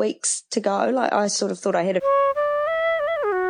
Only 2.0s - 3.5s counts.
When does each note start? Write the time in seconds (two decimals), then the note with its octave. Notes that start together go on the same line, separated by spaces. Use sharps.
2.02 C#5
2.35 D5
2.67 E5
3.00 D5
3.08 E5
3.16 D5
3.23 G#4
3.32 F#4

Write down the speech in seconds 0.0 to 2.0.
weeks to go. Like I sort of thought I had a